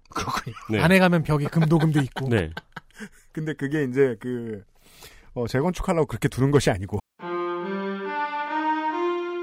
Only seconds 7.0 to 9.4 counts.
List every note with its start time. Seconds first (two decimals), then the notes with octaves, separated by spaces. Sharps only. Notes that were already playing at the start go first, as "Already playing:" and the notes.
7.20 F3
7.63 G3
8.06 D4
8.49 D#4
8.92 F4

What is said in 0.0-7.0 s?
그렇군요. 네. 안에 가면 벽이 금도금도 있고. 네. 근데 그게 이제 그 어, 재건축하려고 그렇게 두는 것이 아니고.